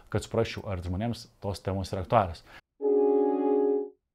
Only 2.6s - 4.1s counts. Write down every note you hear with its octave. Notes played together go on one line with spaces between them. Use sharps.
C#4 D4 F#4 G#4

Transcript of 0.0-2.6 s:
kad suprasčiau, ar žmonėms tos temos yra aktualios.